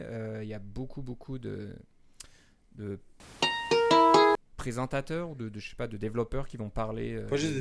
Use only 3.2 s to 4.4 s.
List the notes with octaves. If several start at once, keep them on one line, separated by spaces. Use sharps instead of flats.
A#5
A#4
E4
G#4